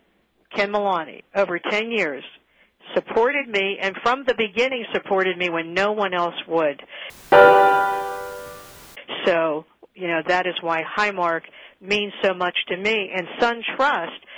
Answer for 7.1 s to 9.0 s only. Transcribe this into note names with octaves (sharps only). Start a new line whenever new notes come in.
G4 B4 D5 F6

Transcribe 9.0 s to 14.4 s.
So, you know, that is why Highmark means so much to me. And SunTrust,